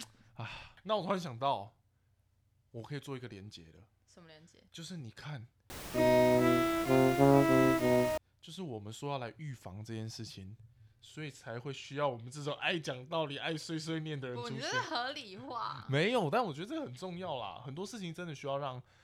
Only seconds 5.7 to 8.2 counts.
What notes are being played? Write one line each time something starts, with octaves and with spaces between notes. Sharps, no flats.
B2 D#4
E4
C3 F4
C#3
E4
C3
B2 D#4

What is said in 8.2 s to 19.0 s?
就是我们说要来预防这件事情，所以才会需要我们这种爱讲道理、爱碎碎念的人不，出现你这。是合理化。没有，但我觉得这个很重要啦。很多事情真的需要让